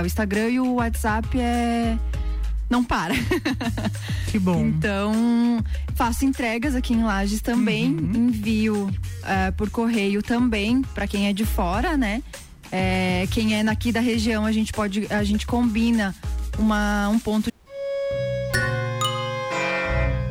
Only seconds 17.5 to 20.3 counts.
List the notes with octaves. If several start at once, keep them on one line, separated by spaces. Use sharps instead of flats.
C#5
B1
A#2 C#3 F#4 C5 G#5 F#6 A6 A#6
D#6 F#7
F#2 C#3 E4
F#1 B1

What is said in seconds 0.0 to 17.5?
O Instagram e o WhatsApp é. Não para. Que bom. Então, faço entregas aqui em Lages também, Uhum. envio eh, por correio também, para quem é de fora, né? Eh, quem é daqui da região, a gente pode, a gente combina uma, um ponto